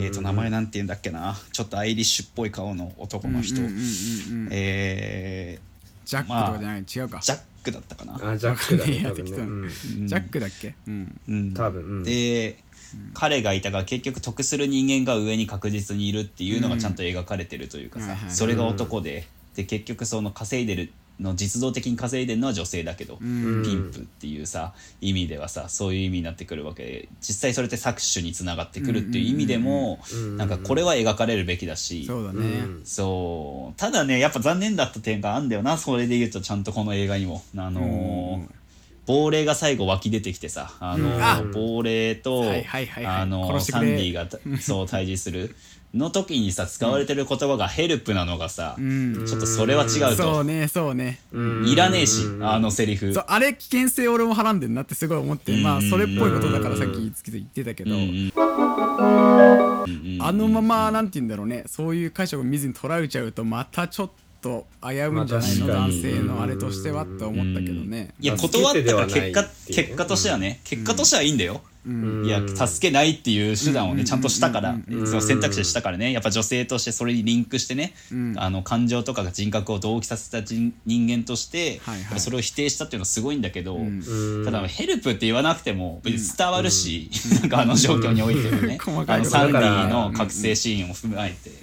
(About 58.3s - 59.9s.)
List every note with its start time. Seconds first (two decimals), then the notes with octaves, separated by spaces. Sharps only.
58.37 C#4 E4 G#4
58.57 B3 D4 G#4
58.78 A3 C#4 G#4
58.98 G#3 B3 B4
59.18 G#4
59.38 D5
59.59 G#4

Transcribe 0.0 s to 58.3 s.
えー、と名前なんて言うんだっけな。ちょっとアイリッシュっぽい顔の男の人、えジャックとかじゃない、違うか。ージャックだったかな、あジャックだね。いや多分ね適当うんジャックだっけ？うん。うん。多分。うん。で、彼がいたが結局得する人間が上に確実にいるっていうのがちゃんと描かれてるというかさ、それが男でで結局その稼いでるの実動的に稼いでるのは女性だけど、ん。ピンプっていうさ意味ではさそういう意味になってくるわけ。で実際それって搾取につながってくるっていう意味でも、うんなんかこれは描かれるべきだし、そうだね、うん。そう。ただねやっぱ残念だった点があんだよなそれで言うとちゃんとこの映画にも。あのー亡霊が最後湧き出てきてさあのうん。あ。亡霊とはいはいはいはい。あのサンディがたそう対峙する。の時にさ使われてる言葉がヘルプなのがさ、うん。ちょっとそれは違うと。そうねそうね。うん。いらねえしあのセリフ。あれ危険性俺もはらんでんなってすごい思ってまあそれっぽいことだからさっき言ってたけど